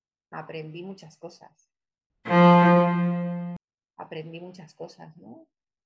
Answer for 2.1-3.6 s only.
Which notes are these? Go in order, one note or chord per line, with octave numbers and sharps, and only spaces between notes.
F3